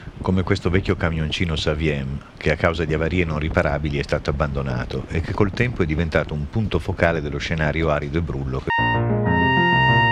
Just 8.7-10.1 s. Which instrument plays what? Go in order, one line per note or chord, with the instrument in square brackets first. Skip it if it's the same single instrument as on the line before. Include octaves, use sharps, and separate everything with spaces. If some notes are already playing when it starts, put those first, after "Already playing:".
Already playing: [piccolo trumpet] A#5
[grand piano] A#1
A#2
G#3
[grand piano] F2 [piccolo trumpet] A#5
[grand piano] C3
F3
C2
A#2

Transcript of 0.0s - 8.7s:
come questo vecchio camioncino Saviem, che a causa di avarie non riparabili è stato abbandonato e che col tempo è diventato un punto focale dello scenario arido e brullo che